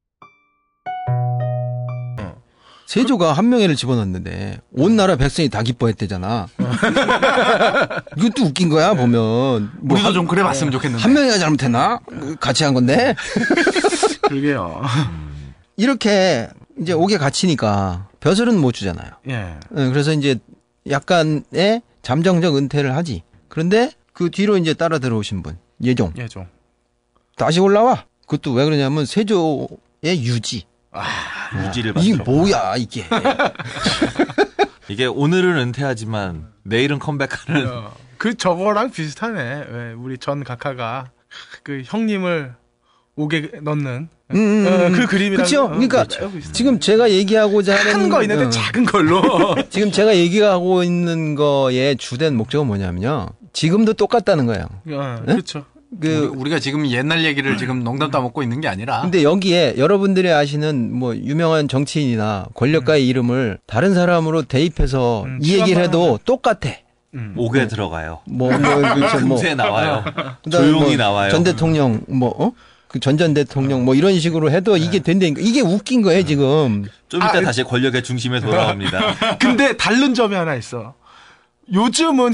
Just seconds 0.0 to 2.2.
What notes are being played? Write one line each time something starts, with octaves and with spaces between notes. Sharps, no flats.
D6
F#5
B2
D#5
D6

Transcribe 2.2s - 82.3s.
어. 세조가 한 명애를 집어넣었는데 온 나라 백성이 다 기뻐했대잖아. 이것도 웃긴 거야 보면. 뭐 우리도 한, 좀 그래 봤으면 좋겠는데. 한 명이가 잘못했나? 같이 한 건데 그러게요. 이렇게 이제 옥에 갇히니까 벼슬은 못 주잖아요. 예. 예, 그래서 이제 약간의 잠정적 은퇴를 하지. 그런데 그 뒤로 이제 따라 들어오신 분 예종 예, 좀. 다시 올라와. 그것도 왜 그러냐면 세조의 유지. 유지를 이게 만들어. 뭐야 이게. 이게 오늘은 은퇴하지만 내일은 컴백하는 어, 그 저거랑 비슷하네. 왜 우리 전 각하가 그 형님을 옥에 넣는 음, 음, 어, 음. 그 그림이랑 그렇죠. 어, 그러니까 그렇죠. 비슷해. 지금 제가 얘기하고자 하는 큰거 있는데 어, 작은 걸로. 지금 제가 얘기하고 있는 거의 주된 목적은 뭐냐면요. 지금도 똑같다는 거예요. 어, 네? 그렇죠. 그 우리, 가 지금 옛날 얘기를 지금 농담 따먹고 있는 게 아니라. 근데 여기에 여러분들이 아시는 뭐 유명한 정치인이나 권력가의 이름을 다른 사람으로 대입해서 음, 이 얘기를 해도 똑같아. 음. 옥에 들어가요. 뭐, 뭐, 그렇죠. 뭐. 금세 나와요. 그다음에 조용히 뭐 나와요. 전 대통령, 뭐, 어? 그전전 대통령, 뭐 이런 식으로 해도 이게 된다니까. 이게 웃긴 거예요, 지금. 좀 이따 아, 다시 권력의 중심에 돌아옵니다. 근데 다른 점이 하나 있어. 요즘은